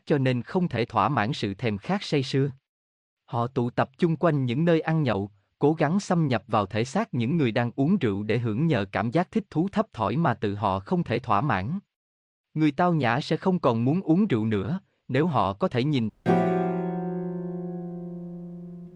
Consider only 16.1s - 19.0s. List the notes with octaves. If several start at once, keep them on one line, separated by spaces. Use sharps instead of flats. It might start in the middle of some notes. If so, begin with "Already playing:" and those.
F3 F#3 E4 F#4 G4